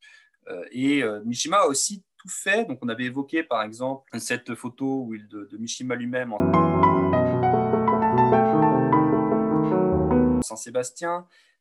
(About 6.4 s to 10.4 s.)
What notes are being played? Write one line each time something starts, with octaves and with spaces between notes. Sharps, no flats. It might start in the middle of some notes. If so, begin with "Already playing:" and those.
Already playing: F#2 E3 B3
E3 C6
F#2
B5
F#2
B2 D#5
B2
F#5
A3
A3
B5
A3
A5
B2
A5
A3 G5
D#3
A5
C3
D#3 B5
A3
A3
D#3
F#3
D#2
B3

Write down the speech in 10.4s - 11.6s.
Saint-Sébastien.